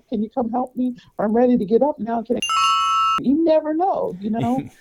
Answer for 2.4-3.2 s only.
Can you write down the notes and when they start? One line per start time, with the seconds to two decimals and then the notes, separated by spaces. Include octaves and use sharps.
2.42 F7
2.49 E6
2.57 C#6
2.64 F7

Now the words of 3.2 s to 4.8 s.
You never know. You know.